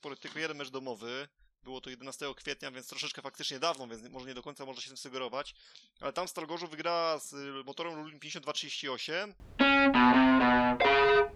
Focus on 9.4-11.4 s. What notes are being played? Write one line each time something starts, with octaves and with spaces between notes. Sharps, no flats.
C#4
B2
C3
B2
G#4 F5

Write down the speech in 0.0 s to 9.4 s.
tylko jeden mecz domowy, było to 11 kwietnia, więc troszeczkę faktycznie dawno, więc może nie do końca można się tym sugerować. Ale tam Stal Gorzów wygrała z y, motorem Lublin 5238,